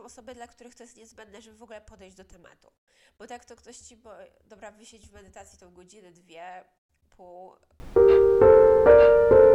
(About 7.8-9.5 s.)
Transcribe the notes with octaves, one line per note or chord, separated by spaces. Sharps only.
G4 A#4
A4 C5
A#4 D5
A4 C5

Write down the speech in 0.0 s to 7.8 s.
osoby, dla których to jest niezbędne, żeby w ogóle podejść do tematu. Bo tak to ktoś ci, bo, dobra, wysiedź w medytacji tą godzinę, dwie, pół,